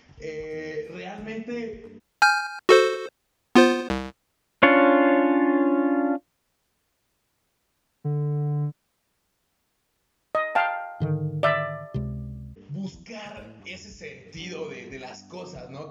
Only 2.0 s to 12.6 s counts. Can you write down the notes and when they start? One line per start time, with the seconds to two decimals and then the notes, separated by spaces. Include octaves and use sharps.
2.22 G#5 F6 G6
2.69 F#4 A4 C5
3.55 B3 F4 C5
3.90 C2
4.63 C#4 D4 F4 C#5
8.04 D3
10.35 D#5
10.55 F5 G5 A5
11.00 G#2 D3 D#3
11.43 D5 E5
11.94 C#2 C3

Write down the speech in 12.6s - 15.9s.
buscar ese sentido de, las cosas, ¿no?